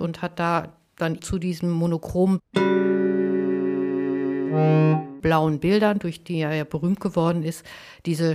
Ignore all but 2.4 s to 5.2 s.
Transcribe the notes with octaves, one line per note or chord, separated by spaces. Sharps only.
C#3 G3 F#4
D#3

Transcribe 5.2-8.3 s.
blauen Bildern, durch die er ja berühmt geworden ist, diese